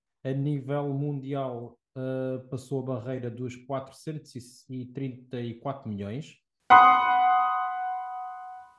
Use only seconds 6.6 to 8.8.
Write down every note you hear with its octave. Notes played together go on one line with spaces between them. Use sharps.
F#5 B5 C6 D#6 F#6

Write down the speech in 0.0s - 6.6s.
A nível mundial, uh, passou a barreira dos 434 milhões